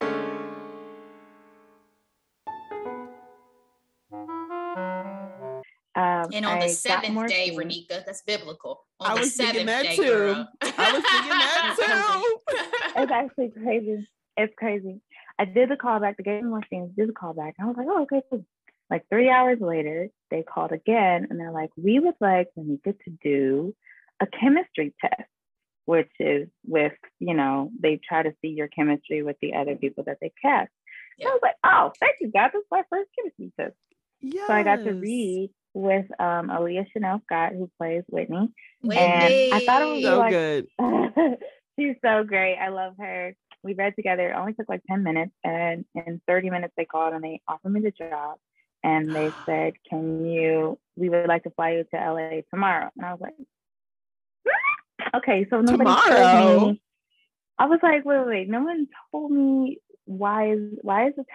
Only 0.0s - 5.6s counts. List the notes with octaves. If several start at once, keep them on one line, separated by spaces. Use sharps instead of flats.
D3 G#3 A3 C#4
A5
G#4
B3
G#2
E4
F4
F#3
G3
C3